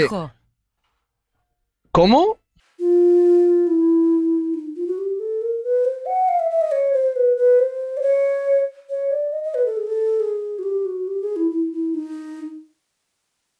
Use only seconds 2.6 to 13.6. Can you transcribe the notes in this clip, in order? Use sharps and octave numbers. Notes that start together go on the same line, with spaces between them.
F4
E4
D#4
F4
F#4
G4
A4
A#4
B4
C5
F#5
F5
E5
E5
D#5
C#5
C5
B4
B4
C5
D5
C#5
C#5
D5
D#5
D#5
B4
A4
G#4
A4
G#4
F#4
G4
F#4
G4
G#4
E4
E4
E4
D#4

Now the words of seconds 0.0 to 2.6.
viejo. ¿Cómo?